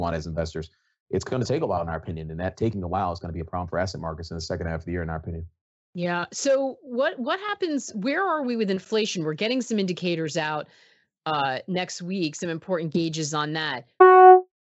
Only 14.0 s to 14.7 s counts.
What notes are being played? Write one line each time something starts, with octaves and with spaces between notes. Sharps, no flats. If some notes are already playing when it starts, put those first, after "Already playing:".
Already playing: F#4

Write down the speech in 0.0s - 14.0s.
want as investors, it's going to take a while, in our opinion, and that taking a while is going to be a problem for asset markets in the second half of the year, in our opinion. Yeah. So what what happens? Where are we with inflation? We're getting some indicators out uh, next week, some important gauges on that.